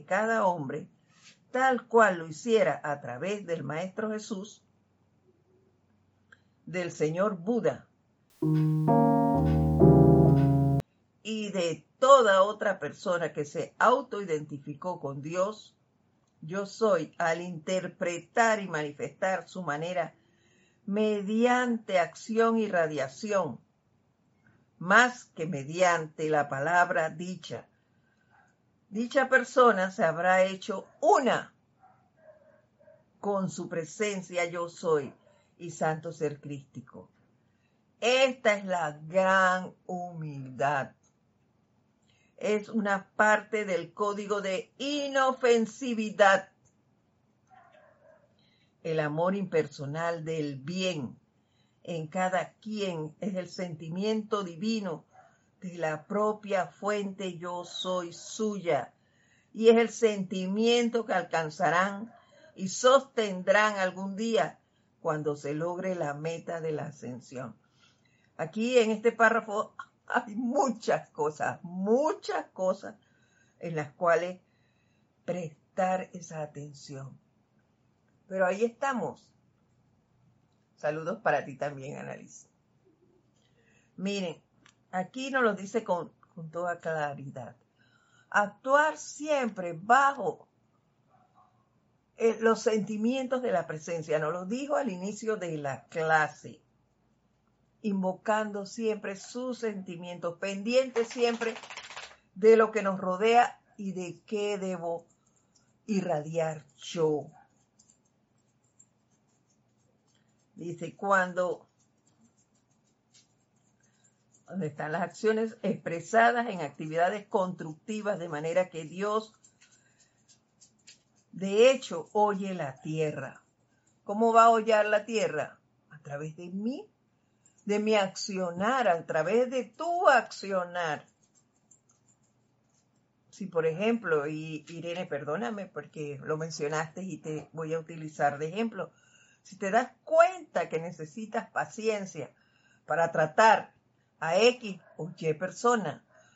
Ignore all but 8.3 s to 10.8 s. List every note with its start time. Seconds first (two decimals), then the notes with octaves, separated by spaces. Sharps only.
8.42 D#3
8.88 A#3 C#4
9.34 D#2
9.80 C#3 E3 G3
10.25 C#3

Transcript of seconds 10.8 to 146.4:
y de toda otra persona que se autoidentificó con Dios, yo soy al interpretar y manifestar su manera mediante acción y radiación, más que mediante la palabra dicha. Dicha persona se habrá hecho una con su presencia yo soy y santo ser crístico. Esta es la gran humildad es una parte del código de inofensividad. El amor impersonal del bien en cada quien es el sentimiento divino de la propia fuente yo soy suya y es el sentimiento que alcanzarán y sostendrán algún día cuando se logre la meta de la ascensión. Aquí en este párrafo hay muchas cosas, muchas cosas en las cuales prestar esa atención. Pero ahí estamos. Saludos para ti también, Annalise. Miren, aquí nos lo dice con, toda claridad. Actuar siempre bajo eh, los sentimientos de la presencia. Nos lo dijo al inicio de la clase invocando siempre sus sentimientos, pendientes siempre de lo que nos rodea y de qué debo irradiar yo. Dice, cuando donde están las acciones expresadas en actividades constructivas de manera que Dios de hecho oye la tierra. ¿Cómo va a oyar la tierra? A través de mí de mi accionar, a través de tu accionar. Si, por ejemplo, y Irene, perdóname porque lo mencionaste y te voy a utilizar de ejemplo, si te das cuenta que necesitas paciencia para tratar a X o Y persona,